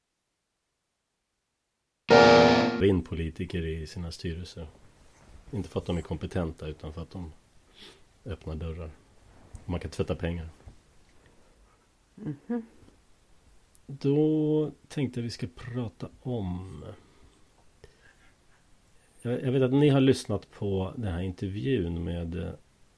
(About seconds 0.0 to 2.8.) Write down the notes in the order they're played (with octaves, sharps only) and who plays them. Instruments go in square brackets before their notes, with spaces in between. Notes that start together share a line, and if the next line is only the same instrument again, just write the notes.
[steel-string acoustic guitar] E2 [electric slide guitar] A#3 C#4 F4 [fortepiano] A#4